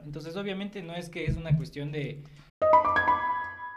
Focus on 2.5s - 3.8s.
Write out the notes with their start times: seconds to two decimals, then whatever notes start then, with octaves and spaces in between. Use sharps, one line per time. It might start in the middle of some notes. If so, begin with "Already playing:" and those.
2.62 D#5
2.73 B5
2.85 D6
2.96 G#6
3.08 B5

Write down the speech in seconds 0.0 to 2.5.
Entonces, obviamente, no es que es una cuestión de.